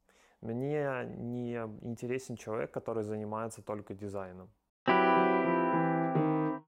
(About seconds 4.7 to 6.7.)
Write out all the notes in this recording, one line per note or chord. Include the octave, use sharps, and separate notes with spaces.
F#3 C4 E4 G4 B4
F#3
F3
E3
D#3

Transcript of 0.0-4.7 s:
Мне не интересен человек, который занимается только дизайном.